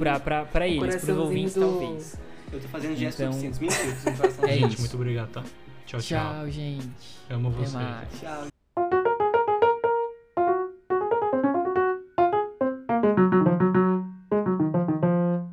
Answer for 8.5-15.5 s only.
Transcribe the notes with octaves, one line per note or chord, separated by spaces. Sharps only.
F4
F#4
A#4
G#4
A#4
G#4
A#4
A#4
F4
F#4
F#4
G#4
A#4
G#4
C4
C#4
F4
F#4
F#4
F4
G#4
C4
A#3
G#3
F#3
F#3
D#3
F3
F#3
F#3
G#3
F#3
D#3
F3
D#3
F3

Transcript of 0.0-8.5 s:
Pra, pra, pra eles, pros ouvintes, do- talvez. Eu tô fazendo gestos Então- no coração. É gente, muito obrigado, tá? Tchau, tchau. Tchau, gente. Amo vocês. Tchau, gente.